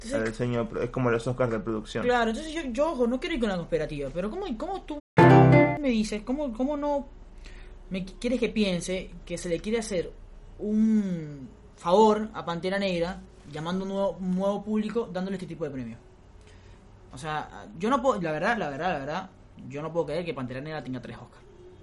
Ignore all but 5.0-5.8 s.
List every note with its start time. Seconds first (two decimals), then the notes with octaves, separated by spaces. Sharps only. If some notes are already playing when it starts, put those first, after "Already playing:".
5.18 C2 C3 E3 F4 A4
5.29 E4 G4
5.52 D4 F4